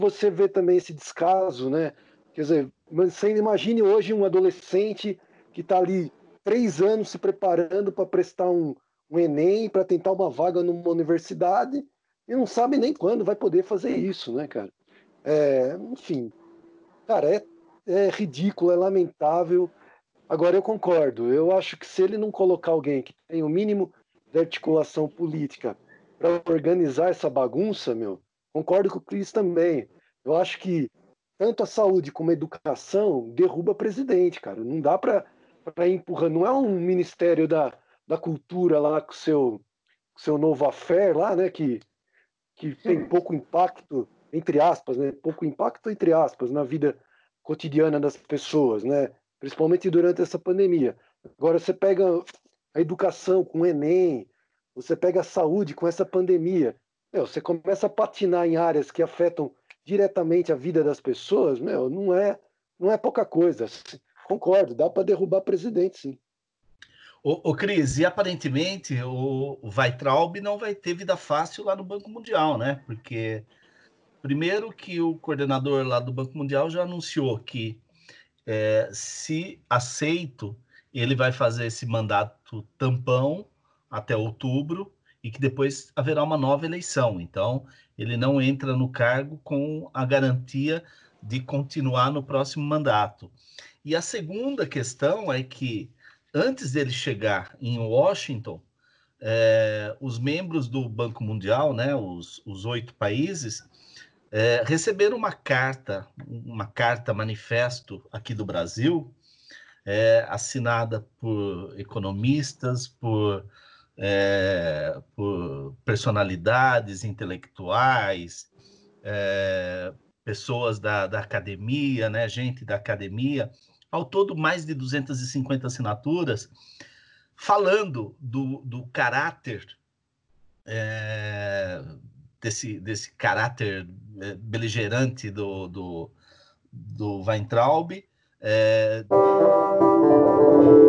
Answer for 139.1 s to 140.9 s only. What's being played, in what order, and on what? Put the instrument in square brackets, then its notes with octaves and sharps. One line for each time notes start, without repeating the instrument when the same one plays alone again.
[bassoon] G3 [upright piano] G4 C5
[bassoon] E3
G3
[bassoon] G3 [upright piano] E4
[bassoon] D3
[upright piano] D5
[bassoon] G3 [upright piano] C5
[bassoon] D3 [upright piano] A4
[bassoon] E3 [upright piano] D4 G4
[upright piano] C5
E4 A4